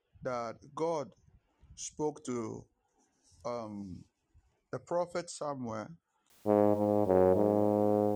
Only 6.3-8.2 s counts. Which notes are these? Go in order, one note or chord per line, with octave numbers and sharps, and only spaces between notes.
G#2
G#2
F#2
G#2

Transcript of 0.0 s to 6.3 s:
that God spoke to um, the prophet Samuel